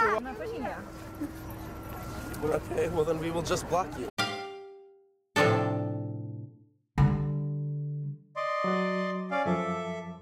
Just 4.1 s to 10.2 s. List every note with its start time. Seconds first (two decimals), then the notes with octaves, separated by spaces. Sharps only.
4.18 G4 F5
5.36 A2 C3 F3 D4 A4
6.98 D3 G3
8.36 D5 D#5 C6
8.64 F#3 F#4
9.31 C#4 D5 F5
9.46 F#2 F3 A4 E5 D6